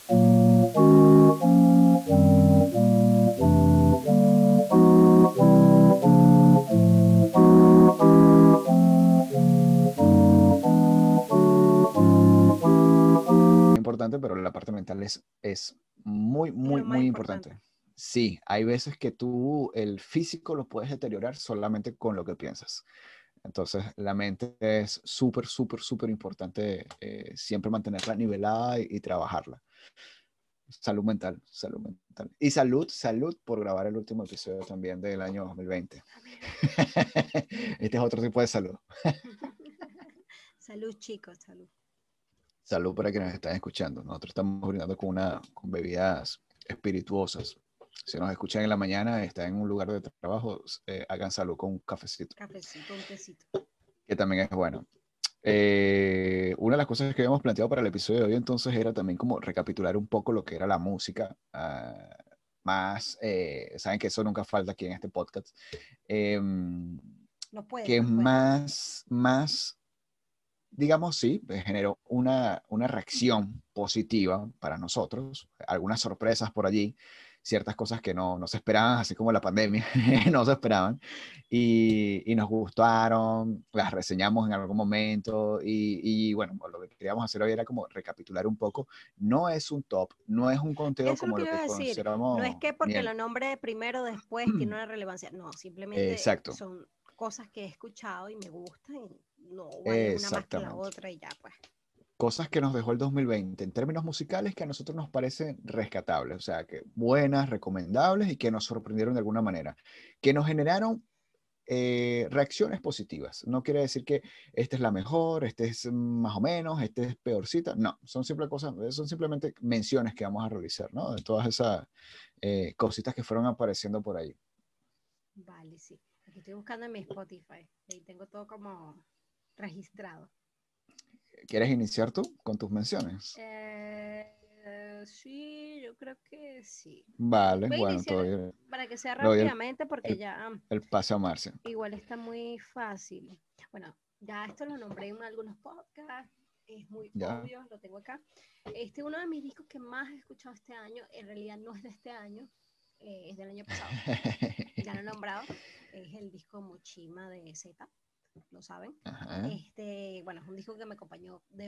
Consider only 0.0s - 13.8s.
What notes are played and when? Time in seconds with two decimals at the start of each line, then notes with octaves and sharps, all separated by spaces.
0.10 A#2 F#3 A#3
0.76 D#3 G#3 C#4 F#4
1.41 F3 A#3 C#4
2.08 F#2 D#3 G3 C4
2.73 A#2 G3 A#3
3.39 F2 C3 E3 A3 D4
4.05 D3 G3 A#3
4.71 F3 G#3 B3 D#4 F#4
5.36 C3 E3 G3 C4 E4
6.03 C#3 F3 A#3 D4
6.68 A2 F3 A3
7.34 F3 G#3 B3 D#4 F#4
8.00 E3 G#3 C#4 E4 G4
8.66 F3 A3 C4
9.32 C#3 F3 A#3
9.99 F#2 D3 G3 A#3 D#4
10.64 E3 G#3 B3 D4
11.30 D3 F#3 A3 D4 F#4
11.96 G#2 F3 G#3 C#4 F4
12.62 E3 A3 C#4 E4 G4
13.28 F3 A#3 D#4 G4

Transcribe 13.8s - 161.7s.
importante, pero la parte mental es, es muy, muy, muy importante. Sí, hay veces que tú el físico lo puedes deteriorar solamente con lo que piensas. Entonces, la mente es súper, súper, súper importante eh, siempre mantenerla nivelada y, trabajarla. Salud mental, salud mental. Y salud, salud por grabar el último episodio también del año 2020. este es otro tipo de salud. salud, chicos, salud. Salud para quienes están escuchando. Nosotros estamos brindando con, una, con bebidas espirituosas. Si nos escuchan en la mañana, están en un lugar de trabajo, eh, hagan salud con un cafecito. Cafecito, un tecito. Que también es bueno. Eh, una de las cosas que habíamos planteado para el episodio de hoy entonces era también como recapitular un poco lo que era la música. Ah, más, eh, saben que eso nunca falta aquí en este podcast. Em, no puede, que más, más digamos, sí, generó una, una reacción positiva para nosotros, algunas sorpresas por allí, ciertas cosas que no, no se esperaban, así como la pandemia, no se esperaban, y, y, nos gustaron, las reseñamos en algún momento, y, y, bueno, lo que queríamos hacer hoy era como recapitular un poco, no es un top, no es un conteo como lo que consideramos. No es que porque lo nombre primero después tiene una relevancia, no, simplemente son cosas que he escuchado y me gustan no una más que la otra y ya, pues. Cosas que nos dejó el 2020 en términos musicales que a nosotros nos parecen rescatables, o sea, que buenas, recomendables y que nos sorprendieron de alguna manera, que nos generaron eh, reacciones positivas. No quiere decir que esta es la mejor, este es más o menos, este es peorcita. No, son, simple cosas, son simplemente menciones que vamos a realizar, ¿no? De todas esas eh, cositas que fueron apareciendo por ahí. Vale, sí. Aquí estoy buscando en mi Spotify. Ahí tengo todo como registrado. ¿Quieres iniciar tú con tus menciones? Eh, sí, yo creo que sí. Vale, bueno, todo Para que sea rápidamente, porque ya. El paso a Marcia. Igual está muy fácil. Bueno, ya esto lo nombré en algunos podcasts. Es muy obvio, lo tengo acá. Este uno de mis discos que más he escuchado este año, en realidad no es de este año, eh, es del año pasado. ya lo he nombrado. Es el disco Mochima de Z lo saben. Este, bueno, es un disco que me acompañó de